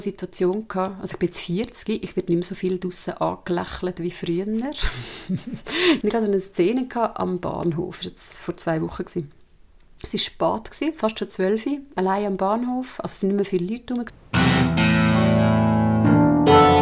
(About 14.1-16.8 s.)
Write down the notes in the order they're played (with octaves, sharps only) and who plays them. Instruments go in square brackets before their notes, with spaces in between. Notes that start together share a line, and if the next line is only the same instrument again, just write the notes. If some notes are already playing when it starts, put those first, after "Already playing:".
[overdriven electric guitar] B1 C3 [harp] E2
[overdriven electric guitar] A2
[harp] G3 F#4
G#5
[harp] E1 A#3 [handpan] D4
[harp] F#1 F2 [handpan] A4 [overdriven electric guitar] B4 F#5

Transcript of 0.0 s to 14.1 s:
Situation, also ich bin jetzt 40, ich werde nicht mehr so viel draußen angelächelt wie früher. ich hatte eine Szene am Bahnhof, das war jetzt vor zwei Wochen. Gewesen. Es war spät, gewesen, fast schon zwölf, allein am Bahnhof. Also es waren nicht mehr viele Leute rum.